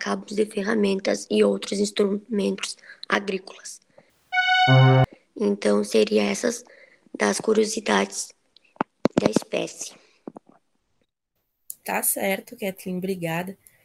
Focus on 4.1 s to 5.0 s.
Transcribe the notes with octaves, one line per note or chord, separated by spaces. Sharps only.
F#5
C3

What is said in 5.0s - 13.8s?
Então, seria essas das curiosidades da espécie. Tá certo, Kathleen, obrigada.